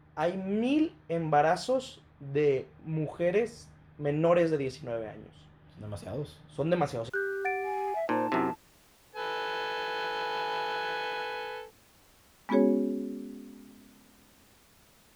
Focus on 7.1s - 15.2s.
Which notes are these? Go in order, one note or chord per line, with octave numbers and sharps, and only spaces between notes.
G4 F#6 G6
F#5 A6 D7
G#5
E5
A#2 D#4 C5 A5
F#2 C3 E4
A4 B4 G#5
G#3 B3 C#4 F#4 G#4 C#5